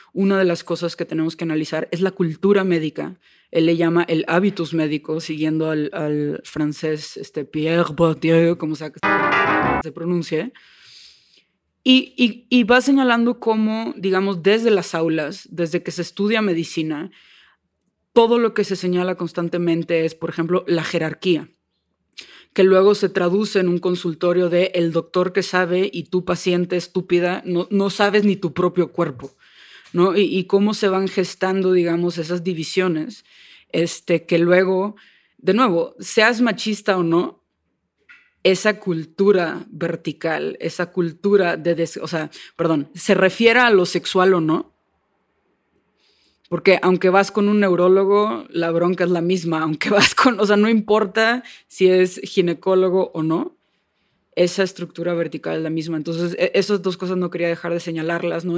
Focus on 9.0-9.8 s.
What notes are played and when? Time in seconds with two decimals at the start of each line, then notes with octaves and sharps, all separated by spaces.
9.03 G3 D#4 G#4 B4
9.19 D4 F4
9.32 G4 G#4 A#4 B4 E5 F5
9.46 G#3 C4 D#4 F#4 D5
9.63 C#2 B3 A4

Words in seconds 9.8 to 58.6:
se pronuncie. Y, y va señalando cómo, digamos, desde las aulas, desde que se estudia medicina, todo lo que se señala constantemente es, por ejemplo, la jerarquía que luego se traduce en un consultorio de el doctor que sabe y tú paciente estúpida no, no sabes ni tu propio cuerpo, ¿no? Y, cómo se van gestando, digamos, esas divisiones, este, que luego, de nuevo, seas machista o no, esa cultura vertical, esa cultura de, o sea, perdón, se refiere a lo sexual o no, porque aunque vas con un neurólogo, la bronca es la misma, aunque vas con, o sea, no importa si es ginecólogo o no, esa estructura vertical es la misma. Entonces, e, esas dos cosas no quería dejar de señalarlas, ¿no?